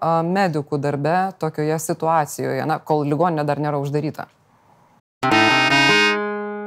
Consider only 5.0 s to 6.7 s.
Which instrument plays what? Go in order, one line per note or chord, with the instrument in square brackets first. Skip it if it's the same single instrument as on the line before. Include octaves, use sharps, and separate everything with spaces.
[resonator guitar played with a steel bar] C3
[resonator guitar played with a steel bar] A2 [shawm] D#4
[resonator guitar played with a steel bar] C3
[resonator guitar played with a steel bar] C#3 [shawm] D#4
[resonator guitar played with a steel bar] G#3